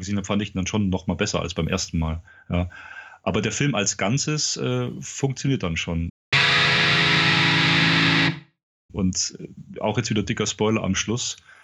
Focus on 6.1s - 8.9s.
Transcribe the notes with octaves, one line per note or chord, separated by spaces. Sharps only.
C#3 E3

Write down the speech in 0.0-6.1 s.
gesehen habe, fand ich ihn dann schon noch mal besser als beim ersten Mal. Ja. Aber der Film als Ganzes äh, funktioniert dann schon.